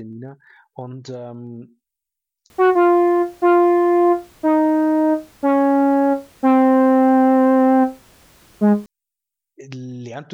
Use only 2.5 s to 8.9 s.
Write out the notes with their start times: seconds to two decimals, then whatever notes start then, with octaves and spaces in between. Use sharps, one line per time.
2.58 F#4
2.75 F4
3.42 F4
4.43 D#4
5.43 C#4
6.43 C4
8.61 G#3